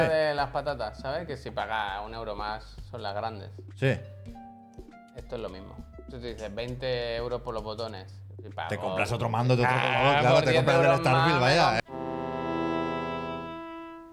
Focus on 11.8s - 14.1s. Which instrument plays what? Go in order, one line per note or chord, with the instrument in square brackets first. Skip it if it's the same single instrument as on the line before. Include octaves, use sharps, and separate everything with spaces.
[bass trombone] E2 [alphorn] C3 [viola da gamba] E4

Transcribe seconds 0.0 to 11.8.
la de las patatas? ¿Sabes? Que si pagas un euro más son las grandes. Sí. Esto es lo mismo. Tú te dices 20 euros por los botones. Te compras otro mando de otro Ah, color, claro, te 10 compras el Starfield, vaya.